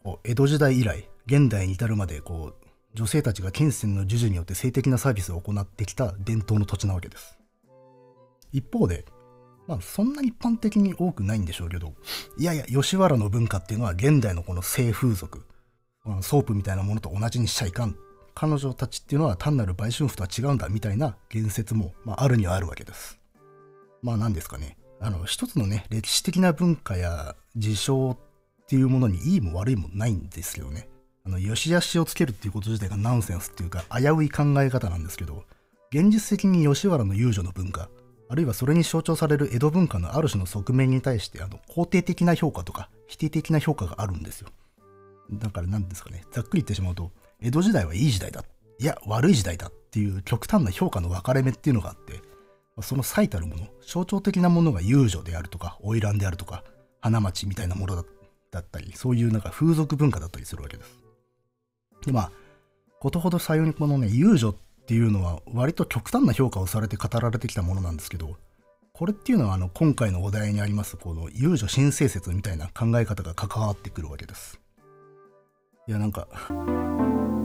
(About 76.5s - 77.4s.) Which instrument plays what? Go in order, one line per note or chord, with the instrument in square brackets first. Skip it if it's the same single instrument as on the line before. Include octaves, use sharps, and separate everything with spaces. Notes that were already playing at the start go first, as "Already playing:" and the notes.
Already playing: [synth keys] E2 D4 F4
E2 B3 D4
B2 A3 C4